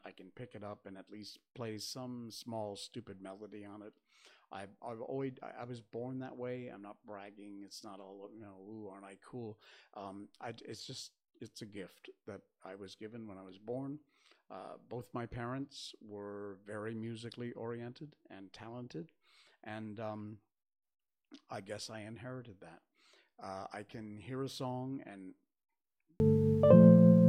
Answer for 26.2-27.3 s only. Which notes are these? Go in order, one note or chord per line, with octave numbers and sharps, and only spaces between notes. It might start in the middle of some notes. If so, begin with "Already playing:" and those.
Already playing: G2 D3 A3 A4
D5
A#2 F3 A3 C5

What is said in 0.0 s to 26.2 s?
I can pick it up and at least play some small stupid melody on it. I've, I've always I was born that way. I'm not bragging. It's not all you know. Ooh, aren't I cool? Um, I, it's just it's a gift that I was given when I was born. Uh, both my parents were very musically oriented and talented, and um, I guess I inherited that. Uh, I can hear a song and